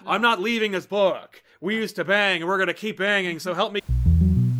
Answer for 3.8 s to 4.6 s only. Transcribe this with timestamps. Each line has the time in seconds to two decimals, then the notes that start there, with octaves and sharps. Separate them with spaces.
3.89 B1
4.06 E2
4.21 F#3
4.36 B2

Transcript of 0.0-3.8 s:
i'm not leaving this book we used to bang and we're going to keep banging so help me